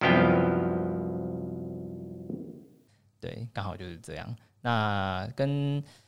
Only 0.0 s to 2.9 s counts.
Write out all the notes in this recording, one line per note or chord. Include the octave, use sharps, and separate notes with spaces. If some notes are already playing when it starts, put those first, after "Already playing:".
C2 F#2 F3 B3 F5 G5